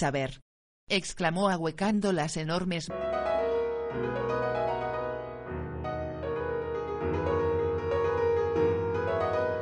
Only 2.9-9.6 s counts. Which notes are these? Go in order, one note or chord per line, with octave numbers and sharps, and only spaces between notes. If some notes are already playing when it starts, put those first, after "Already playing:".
Already playing: C#2 C#3 F#3 B4 C#5 E5
E5
D#5 F#5
E5 G#5
A#4
A#4
B1 B2 G#3 A#4
G#4 B4
A#4 C#5
B4 D#5
D#5 F#5
E5 G#5
F#5 A#5
D#5 F#5
B4 D#5
E1 D#2 D#3 F#3
D#5 F#5
A#4 C#5
G#4 B4
A#4
A#4
G#4
G#4
F#1 E2 D#3 F#3 A#4
G#4 B4
A#4 C#5
A#4
G#4
A#4
A#4 C#5
G#4 B4
A#4
G#4
G#1 F#2 E3 A#4
G#4 B4
C#5 E5
D#5 F#5
B4 D#5